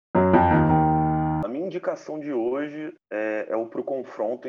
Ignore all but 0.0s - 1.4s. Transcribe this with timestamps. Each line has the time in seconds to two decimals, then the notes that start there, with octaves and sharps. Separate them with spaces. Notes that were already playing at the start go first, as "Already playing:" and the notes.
0.15 F#2 F#3
0.33 F2 F3
0.51 D#2 D#3
0.69 D#2 D#3